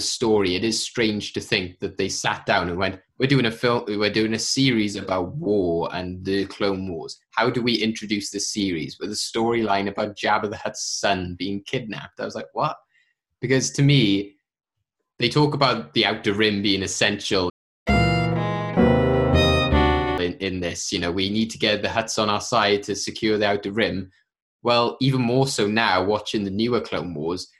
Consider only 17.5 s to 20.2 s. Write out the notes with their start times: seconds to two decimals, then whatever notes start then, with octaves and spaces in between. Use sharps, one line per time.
17.89 C#2 A#2 E3 F5
18.36 G#3
18.77 D#2 C3 F#3 A#3 B4
19.33 E2 D#5 D#6
19.72 D2 D4 F#4